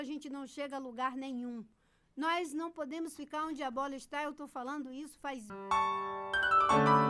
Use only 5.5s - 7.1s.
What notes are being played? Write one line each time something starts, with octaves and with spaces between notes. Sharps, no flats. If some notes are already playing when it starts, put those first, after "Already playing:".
Already playing: G3
A5 C#6
G6
F#6
E6
D6
D3 A3 C#4 A5 C#6
B5 D6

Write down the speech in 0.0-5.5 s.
gente não chega a lugar nenhum. Nós não podemos ficar onde a bola está, eu estou falando isso faz